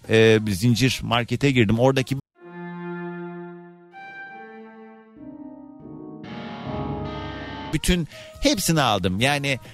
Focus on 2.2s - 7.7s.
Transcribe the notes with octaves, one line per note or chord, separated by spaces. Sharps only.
F3 F4
G5
A3
C4 D4 D#4
D#3 A3 D#4 F#4
G#2 C#3 F#3 A#3 D5
C#2 G2 D3 D#4 G#4 A4
C4 D4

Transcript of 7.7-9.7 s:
bütün hepsini aldım. Yani